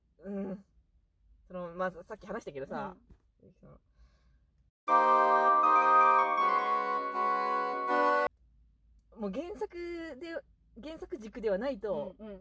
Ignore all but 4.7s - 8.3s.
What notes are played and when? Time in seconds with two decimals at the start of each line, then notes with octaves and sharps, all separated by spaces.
4.88 A#3 D#4 G4 C5 D6
5.62 A#3 D#4 G4 C5 D#6
5.76 D6
5.82 D#6
6.01 D6
6.19 C#6
6.37 G#3 C#4 F#4 B4 C#6
6.49 C6
6.59 C#6
7.13 G#3 C#4 F#4 B4
7.87 B3 D4 F#4 B4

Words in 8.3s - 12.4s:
もう原作で、原作軸ではないと、うんうん。